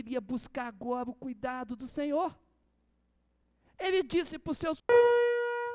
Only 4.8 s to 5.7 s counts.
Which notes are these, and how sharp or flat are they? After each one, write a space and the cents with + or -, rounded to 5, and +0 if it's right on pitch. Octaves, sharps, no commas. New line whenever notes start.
A#4 +45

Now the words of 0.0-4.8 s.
ele ia buscar agora o cuidado do Senhor. Ele disse para os seus